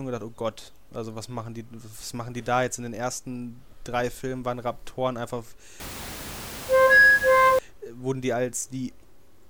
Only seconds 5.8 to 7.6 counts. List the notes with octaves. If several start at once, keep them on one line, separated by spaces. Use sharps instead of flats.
C5
G#6
C5